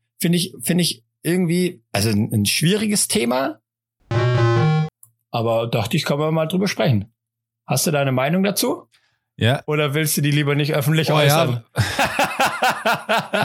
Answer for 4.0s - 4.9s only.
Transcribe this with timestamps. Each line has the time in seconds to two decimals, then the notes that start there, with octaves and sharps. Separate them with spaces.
4.11 A#2
4.15 B2
4.35 A#2
4.56 D#3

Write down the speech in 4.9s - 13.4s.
aber dachte ich, kann man mal drüber sprechen. Hast du deine Meinung dazu? Ja. Oder willst du die lieber nicht öffentlich oh, äußern? Ja.